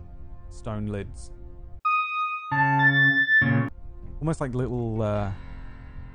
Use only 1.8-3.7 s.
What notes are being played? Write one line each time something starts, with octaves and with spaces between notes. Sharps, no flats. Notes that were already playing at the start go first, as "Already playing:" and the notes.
D#6
C#3 A5
A6
A#2 C#3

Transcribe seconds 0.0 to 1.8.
stone lids,